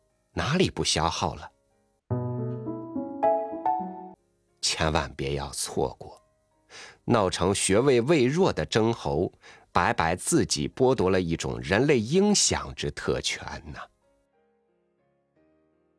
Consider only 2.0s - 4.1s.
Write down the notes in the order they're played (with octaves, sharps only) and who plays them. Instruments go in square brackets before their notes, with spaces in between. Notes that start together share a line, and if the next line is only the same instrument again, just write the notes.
[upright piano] B2
A3
E4
C#4
[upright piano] A4 [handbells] E5 G#5
[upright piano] E4
[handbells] F#5 A5
[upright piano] F#3